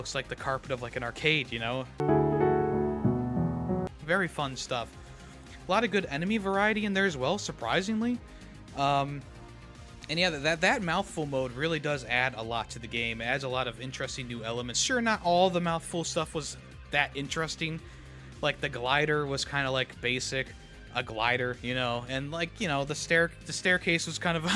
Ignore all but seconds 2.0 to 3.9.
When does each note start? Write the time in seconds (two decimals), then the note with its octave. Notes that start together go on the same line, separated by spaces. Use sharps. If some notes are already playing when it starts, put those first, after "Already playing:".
Already playing: D3 F#4 A4
2.08 D2 E4 G#4
2.32 G#4
2.40 A3 F#4 A4
2.73 D2
3.04 B2
3.36 E2
3.69 F#3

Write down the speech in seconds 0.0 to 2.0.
looks like the carpet of like an arcade, you know?